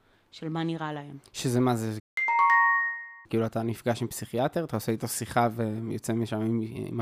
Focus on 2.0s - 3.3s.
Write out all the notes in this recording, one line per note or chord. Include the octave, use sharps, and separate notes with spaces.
C7
A#5
C#6
A#6